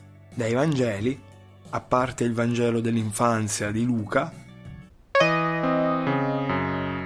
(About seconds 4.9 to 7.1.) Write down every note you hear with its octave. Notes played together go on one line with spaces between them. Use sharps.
C#5
E3 D#5
C4
C#3
F#2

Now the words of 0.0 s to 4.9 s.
dai Vangeli, a parte il Vangelo dell'infanzia di Luca,